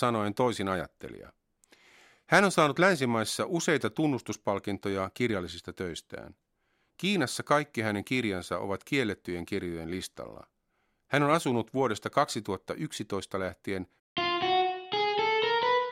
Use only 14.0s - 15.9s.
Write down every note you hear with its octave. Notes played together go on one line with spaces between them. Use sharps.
F4
F#4
G#4
A4
A#4
B4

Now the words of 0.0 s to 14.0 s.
sanoen toisin ajattelija. Hän on saanut länsimaissa useita tunnustuspalkintoja kirjallisista töistään. Kiinassa kaikki hänen kirjansa ovat kiellettyjen kirjojen listalla. Hän on asunut vuodesta 2011 lähtien